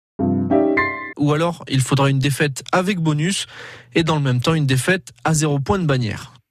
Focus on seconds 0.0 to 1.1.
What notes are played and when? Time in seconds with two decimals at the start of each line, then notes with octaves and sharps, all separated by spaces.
0.19 G2 C3 F3
0.50 C#4 D#4 G4 D5 E5
0.77 C6 A6 B6 C7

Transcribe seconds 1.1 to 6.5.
ou alors il faudra une défaite avec bonus, et dans le même temps une défaite à zéro point de bannière.